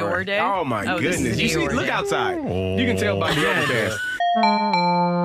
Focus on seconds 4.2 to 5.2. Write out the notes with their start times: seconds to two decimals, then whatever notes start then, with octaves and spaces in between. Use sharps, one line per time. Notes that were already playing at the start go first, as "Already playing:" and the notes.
Already playing: F5
4.36 A3
4.43 G#3 A5
4.59 G#3
4.73 F3 A5